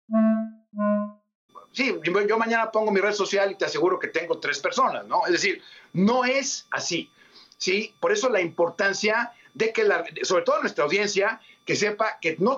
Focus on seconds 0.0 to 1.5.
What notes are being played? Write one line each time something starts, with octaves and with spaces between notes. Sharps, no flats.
A3
G#3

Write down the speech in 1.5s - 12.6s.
sí, yo mañana pongo mi red social y te aseguro que tengo tres personas, ¿no? Es decir, no es así, ¿sí? Por eso la importancia de que, la, sobre todo nuestra audiencia, que sepa que no